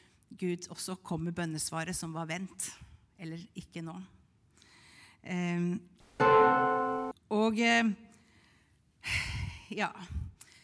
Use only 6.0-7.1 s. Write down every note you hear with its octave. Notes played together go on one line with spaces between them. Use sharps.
C4 A4 F#5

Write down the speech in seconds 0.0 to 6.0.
Gud også kom med bønnesvaret som var vent, Eller ikke nå. Ehm,